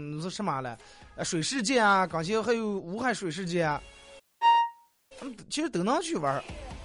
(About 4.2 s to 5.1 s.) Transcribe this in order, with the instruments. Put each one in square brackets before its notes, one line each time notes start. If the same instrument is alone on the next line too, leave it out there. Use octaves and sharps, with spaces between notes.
[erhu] A#5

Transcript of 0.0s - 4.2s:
是什么了？水世界啊，刚才还有武汉水世界啊，